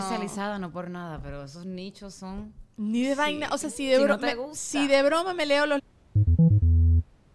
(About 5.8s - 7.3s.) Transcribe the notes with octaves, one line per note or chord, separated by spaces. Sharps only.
G#2
E2
E3
G#2
E2